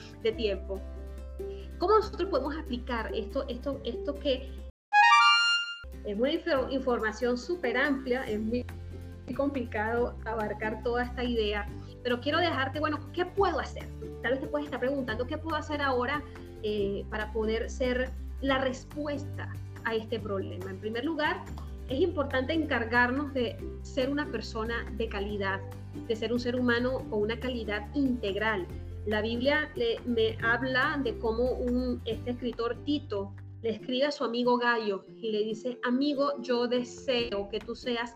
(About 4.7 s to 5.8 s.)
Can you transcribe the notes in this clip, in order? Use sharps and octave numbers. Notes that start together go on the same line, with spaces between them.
G#5
A#5
D6
F6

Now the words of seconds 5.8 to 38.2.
es una información súper amplia, es muy complicado abarcar toda esta idea, pero quiero dejarte, bueno, ¿qué puedo hacer? Tal vez te puedes estar preguntando, ¿qué puedo hacer ahora eh, para poder ser la respuesta a este problema? En primer lugar, es importante encargarnos de ser una persona de calidad, de ser un ser humano con una calidad integral. La Biblia me habla de cómo este escritor Tito le escribe a su amigo Gallo y le dice, amigo, yo deseo que tú seas